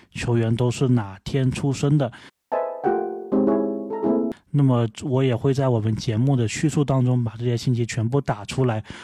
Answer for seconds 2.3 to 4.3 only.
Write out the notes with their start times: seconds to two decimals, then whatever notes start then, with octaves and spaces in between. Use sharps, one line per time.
2.52 B4 C5 D#5 E5 G#5 A5
2.84 A3 F4 G4 A#4 F#5 G5
3.32 G#3 C4 D#4 G4 C#5
3.47 E4 G#4 C#5
3.90 A4 A#5
4.03 A3 A#3 C4 E4 G#4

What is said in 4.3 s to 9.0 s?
那么我也会在我们节目的叙述当中把这些信息全部打出来。